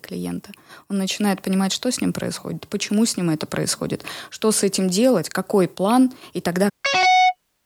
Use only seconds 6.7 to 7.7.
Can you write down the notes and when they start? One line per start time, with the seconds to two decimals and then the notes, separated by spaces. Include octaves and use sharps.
6.86 C#5
6.94 F#4
7.03 F#5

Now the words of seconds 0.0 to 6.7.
клиента. Он начинает понимать, что с ним происходит, почему с ним это происходит, что с этим делать, какой план, и тогда